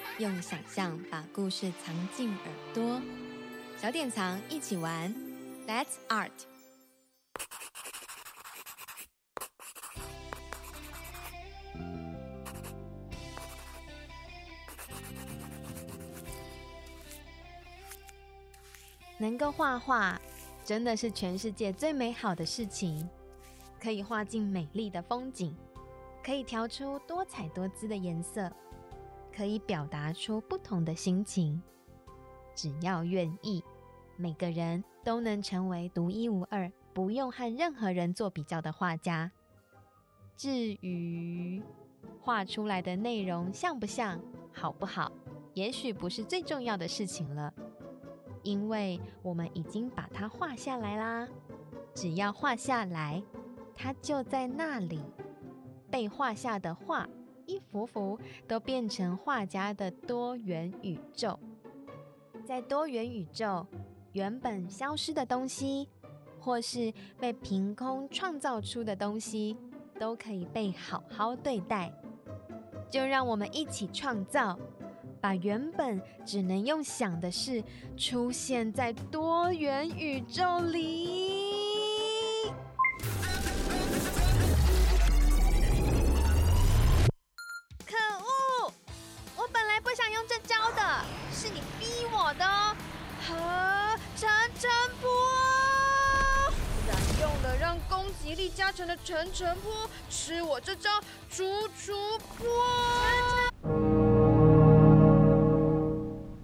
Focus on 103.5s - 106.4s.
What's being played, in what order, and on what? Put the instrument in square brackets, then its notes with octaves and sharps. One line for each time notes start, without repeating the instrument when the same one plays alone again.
[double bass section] A#1 F#2 D#3 G#3 C#4